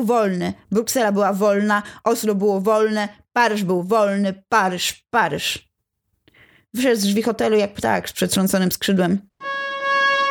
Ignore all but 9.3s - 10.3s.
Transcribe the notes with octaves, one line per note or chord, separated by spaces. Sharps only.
C#5
C#5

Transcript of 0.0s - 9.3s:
wolny, Bruksela była wolna, Oslo było wolne, Paryż był wolny, Paryż, Paryż. Wyszedł z drzwi hotelu jak ptak z przetrąconym skrzydłem.